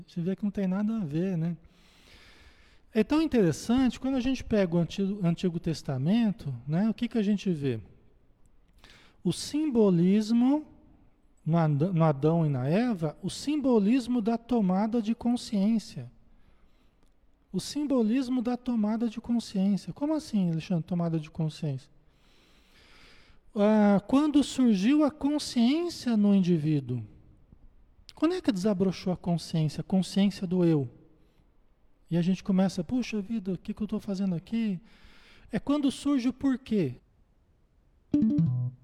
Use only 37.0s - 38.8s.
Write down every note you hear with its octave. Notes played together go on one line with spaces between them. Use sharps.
D4
A3
D4
E3
B2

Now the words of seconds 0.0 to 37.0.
a gente vê que não tem nada a ver, né? É tão interessante, quando a gente pega o Antigo, Antigo Testamento, né, o que, que a gente vê? O simbolismo no Adão e na Eva, o simbolismo da tomada de consciência. O simbolismo da tomada de consciência. Como assim, Alexandre, tomada de consciência? Ah, quando surgiu a consciência no indivíduo. Quando é que desabrochou a consciência? A consciência do eu. E a gente começa, puxa vida, o que, que eu estou fazendo aqui? É quando surge o porquê.